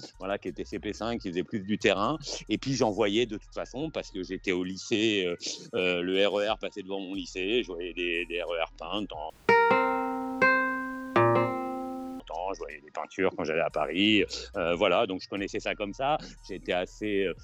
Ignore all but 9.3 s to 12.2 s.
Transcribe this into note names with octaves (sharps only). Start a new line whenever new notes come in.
A#4
C4
C5
A#2
C4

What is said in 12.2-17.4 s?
en temps, je voyais des peintures quand j'allais à Paris, euh, voilà, donc je connaissais ça comme ça. J'étais assez,